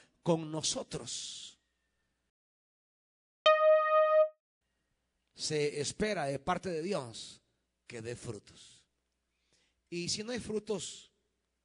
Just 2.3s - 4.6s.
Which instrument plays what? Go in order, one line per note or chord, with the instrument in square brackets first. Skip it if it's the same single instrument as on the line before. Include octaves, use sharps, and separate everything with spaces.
[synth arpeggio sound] D#5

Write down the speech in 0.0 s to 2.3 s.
con nosotros,